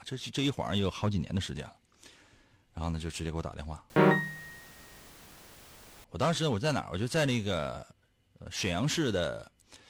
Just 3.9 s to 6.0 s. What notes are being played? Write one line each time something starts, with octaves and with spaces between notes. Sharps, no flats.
D#3 F#3 G3
A#6